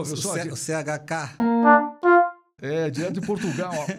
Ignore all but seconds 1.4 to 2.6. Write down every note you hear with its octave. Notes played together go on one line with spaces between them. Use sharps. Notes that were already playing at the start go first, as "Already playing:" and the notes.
Already playing: A#3 A#4
D4
F4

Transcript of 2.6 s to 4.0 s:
É, direto de Portugal.